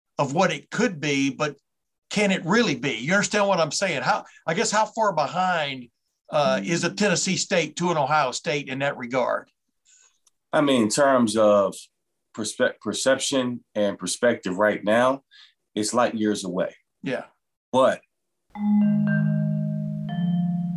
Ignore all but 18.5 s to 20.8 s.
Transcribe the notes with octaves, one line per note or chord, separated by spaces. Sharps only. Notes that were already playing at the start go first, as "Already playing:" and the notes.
G#3
D#3
D#3
F3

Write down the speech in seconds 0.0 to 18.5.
of what it could be, but can it really be? You understand what I'm saying? How I guess how far behind uh, is a Tennessee State to an Ohio State in that regard? I mean, in terms of perspe- perception and perspective right now, it's light years away. Yeah. But